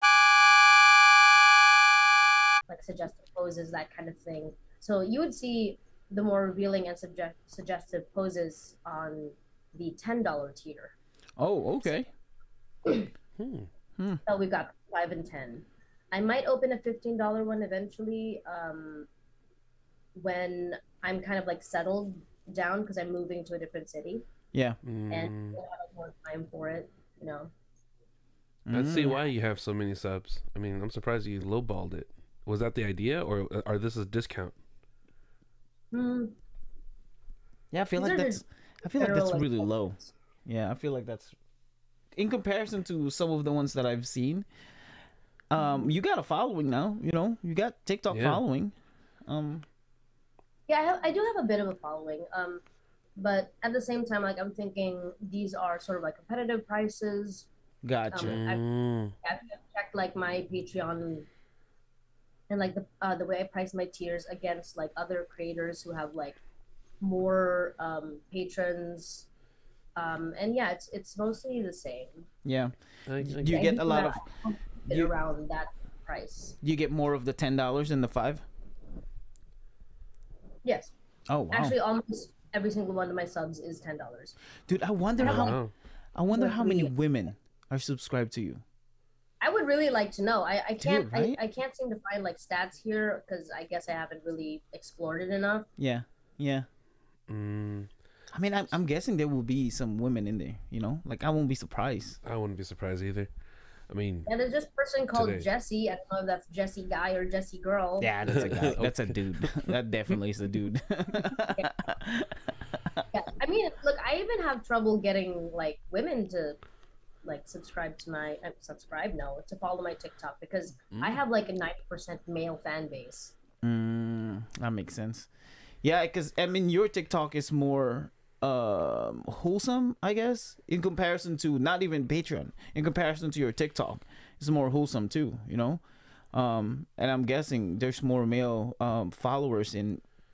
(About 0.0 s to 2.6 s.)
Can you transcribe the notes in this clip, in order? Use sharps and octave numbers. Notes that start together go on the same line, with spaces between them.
G#5 D6 F#6